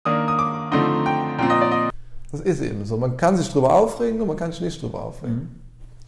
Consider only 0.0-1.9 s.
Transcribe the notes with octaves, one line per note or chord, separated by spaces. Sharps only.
D#3 A#3 D4 D#6
D#6
D6
D3 F3 A3 C4 D#4
G5
A#2 F3 C4 G5
D#5
D5
D#5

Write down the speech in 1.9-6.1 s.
das ist eben so. Man kann sich drüber aufregen und man kann sich nicht drüber aufregen.